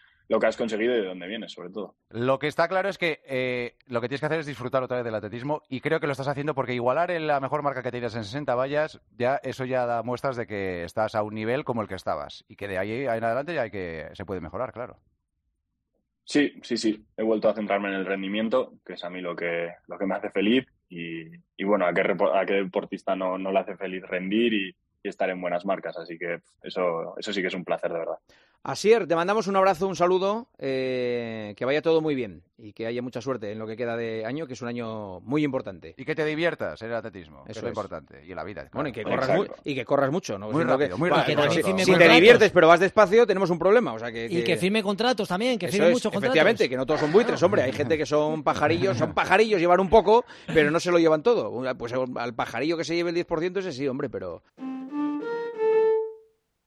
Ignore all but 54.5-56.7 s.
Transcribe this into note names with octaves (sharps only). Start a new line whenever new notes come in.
C4
D4
A#4
A4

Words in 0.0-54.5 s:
lo que has conseguido y de dónde vienes, sobre todo. Lo que está claro es que eh, lo que tienes que hacer es disfrutar otra vez del atletismo y creo que lo estás haciendo porque igualar en la mejor marca que tienes en 60 vallas, ya eso ya da muestras de que estás a un nivel como el que estabas y que de ahí en adelante ya hay que se puede mejorar, claro. Sí, sí, sí. He vuelto a centrarme en el rendimiento, que es a mí lo que, lo que me hace feliz. Y, bueno, a qué, a qué deportista no, no le hace feliz rendir y, y estar en buenas marcas. Así que eso, eso sí que es un placer, de verdad. Asier, te mandamos un abrazo, un saludo, eh, que vaya todo muy bien y que haya mucha suerte en lo que queda de año, que es un año muy importante. Y que te diviertas en el atletismo, que Eso es lo es. importante, y en la vida. Bueno, y que, corras mu- y que corras mucho, ¿no? Muy que- rápido, muy rápido. que si- te contratos. diviertes pero vas despacio, tenemos un problema. O sea, que, Y que firme contratos también, que Eso firme es, muchos contratos. efectivamente, que no todos son buitres, hombre. Hay gente que son pajarillos, son pajarillos, llevan un poco, pero no se lo llevan todo. Pues al pajarillo que se lleve el 10% ese sí, hombre, pero...